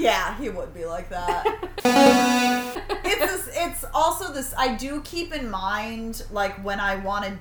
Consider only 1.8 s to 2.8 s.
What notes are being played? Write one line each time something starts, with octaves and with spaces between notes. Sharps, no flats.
B3
C#4
B3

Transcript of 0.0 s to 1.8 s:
yeah, he would be like that.